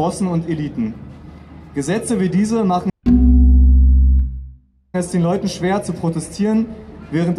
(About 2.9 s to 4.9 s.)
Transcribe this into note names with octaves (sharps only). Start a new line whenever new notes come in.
C2 B3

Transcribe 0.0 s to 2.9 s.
Bossen und Eliten. Gesetze wie diese machen